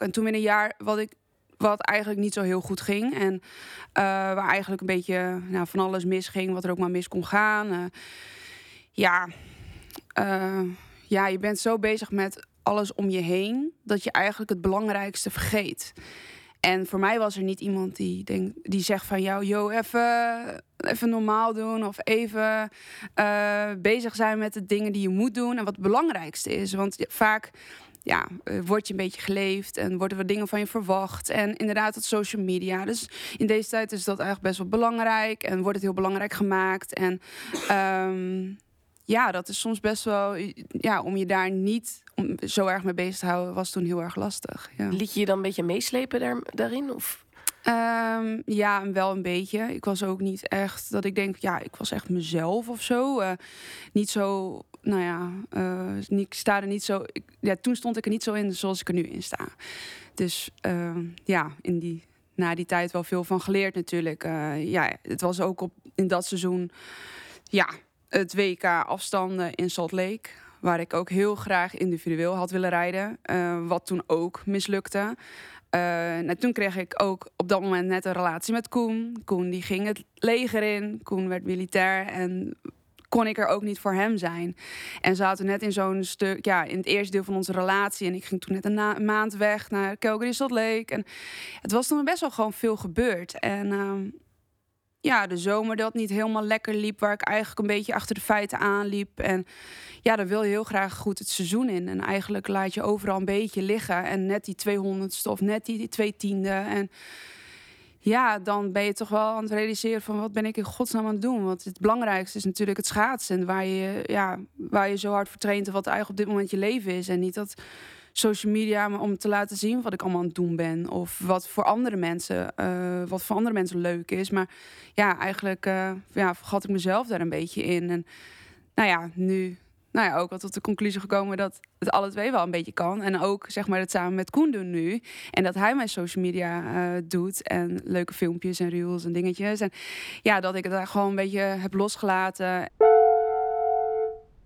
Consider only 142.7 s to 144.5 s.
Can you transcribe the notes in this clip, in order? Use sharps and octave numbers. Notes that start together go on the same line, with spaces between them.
A4 F5 F#5